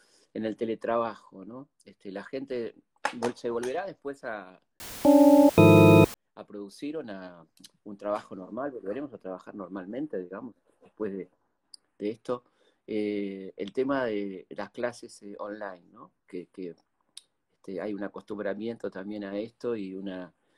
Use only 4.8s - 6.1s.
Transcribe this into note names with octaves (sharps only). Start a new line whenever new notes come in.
C#4 D4
G#2 D#3 F3 E4 A4 D#6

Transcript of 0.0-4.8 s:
en el teletrabajo, ¿no? Este, la gente se volverá después a,